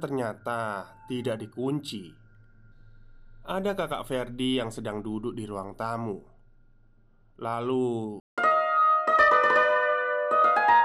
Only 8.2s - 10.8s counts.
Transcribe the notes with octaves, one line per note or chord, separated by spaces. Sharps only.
F5
D#5
D#5
D5
B4
D5
B4
D5
D#5
F5
G#5
A#5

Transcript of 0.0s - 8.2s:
ternyata tidak dikunci. Ada kakak Ferdi yang sedang duduk di ruang tamu. Lalu